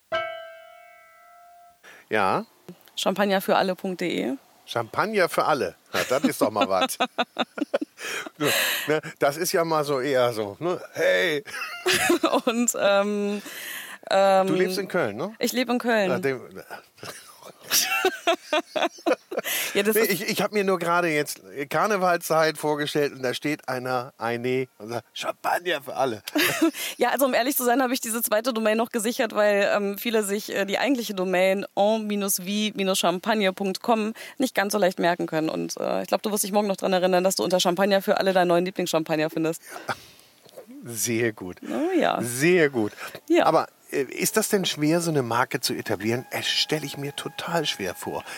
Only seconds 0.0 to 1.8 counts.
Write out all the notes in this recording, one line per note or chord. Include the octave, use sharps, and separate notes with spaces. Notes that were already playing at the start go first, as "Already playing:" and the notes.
E5 F5 E6 G6 C#7 F#7